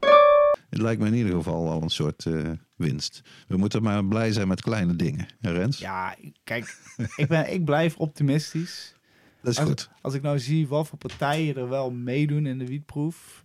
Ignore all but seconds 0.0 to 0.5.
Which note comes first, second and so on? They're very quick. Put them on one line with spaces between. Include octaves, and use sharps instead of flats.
C#5 D5 D6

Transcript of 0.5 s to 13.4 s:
het lijkt me in ieder geval al een soort eh, winst. We moeten maar blij zijn met kleine dingen. Hè, Rens? Ja, kijk, ik, ben, ik blijf optimistisch. dat is als, goed. Als ik nou zie wat voor partijen er wel meedoen in de wietproef.